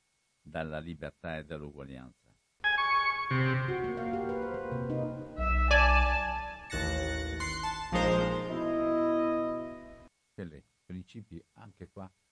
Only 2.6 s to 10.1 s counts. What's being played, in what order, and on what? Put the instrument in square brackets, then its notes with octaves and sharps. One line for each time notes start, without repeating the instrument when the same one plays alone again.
[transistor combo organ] G#5
C#6
C3
[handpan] F#4
A#3
F5
G4
B4
C5
A#3
C3
D#4
[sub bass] B1 [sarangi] E5
[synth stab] D5 G#5 [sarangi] A5
[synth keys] A1 D#2 F#6 A6 A#6 C#7
C6 F#6 C7 C#7
A5
A#1 F3 G#3 D#4 A#4 C5
[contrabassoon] B2 [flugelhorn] E4 [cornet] D#5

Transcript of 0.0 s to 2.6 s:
dalla libertà e dall'uguaglianza.